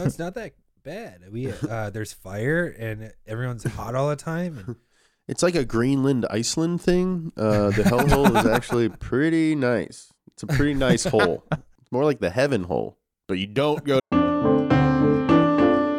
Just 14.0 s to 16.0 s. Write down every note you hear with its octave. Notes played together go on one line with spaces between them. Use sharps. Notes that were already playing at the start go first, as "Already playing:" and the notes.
F2 D4
D3 A3 C4
D2 C4
D3 A3
E3 D4
A3 C4 D4 F4